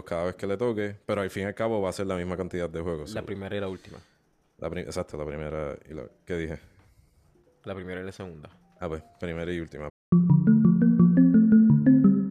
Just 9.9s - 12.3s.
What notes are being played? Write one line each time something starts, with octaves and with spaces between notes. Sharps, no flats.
F3
D3
A3
F3
A#3
F3
C4
A3
A3
D3
C4
G3